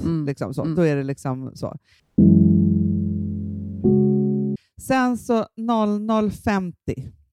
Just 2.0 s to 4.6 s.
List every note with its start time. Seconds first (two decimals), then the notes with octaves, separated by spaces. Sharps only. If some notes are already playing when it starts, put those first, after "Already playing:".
2.18 F#2 E3 G#3
3.84 C#3 G#3 C#4 F#4